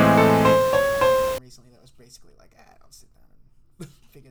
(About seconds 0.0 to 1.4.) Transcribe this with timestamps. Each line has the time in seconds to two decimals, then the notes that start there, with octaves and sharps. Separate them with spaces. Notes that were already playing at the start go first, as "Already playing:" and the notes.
Already playing: A2 E3 G#3 C4
0.17 A4
0.45 C5
0.73 C#5
1.01 C5